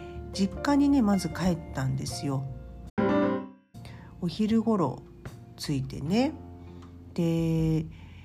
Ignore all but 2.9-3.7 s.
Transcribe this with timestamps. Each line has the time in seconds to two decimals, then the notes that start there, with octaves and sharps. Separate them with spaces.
2.98 A2 G3 C4
3.09 D4
3.22 C4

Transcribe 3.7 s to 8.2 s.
お昼頃着いてねで